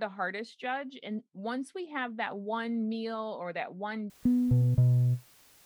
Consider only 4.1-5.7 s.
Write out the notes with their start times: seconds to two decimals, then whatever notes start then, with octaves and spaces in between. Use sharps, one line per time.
4.25 B3
4.51 B2
4.78 B2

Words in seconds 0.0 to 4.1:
the hardest judge and once we have that one meal or that one